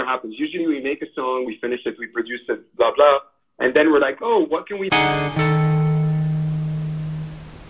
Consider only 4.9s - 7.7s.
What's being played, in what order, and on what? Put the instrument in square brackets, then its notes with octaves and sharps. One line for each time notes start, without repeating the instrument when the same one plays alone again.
[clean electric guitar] D3 D#4 G#4 D#5 F#5 G#5
D#3 A4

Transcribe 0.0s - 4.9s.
happens. Usually we make a song, we finish it, we produce it, blah blah, and then we're like, oh, what can we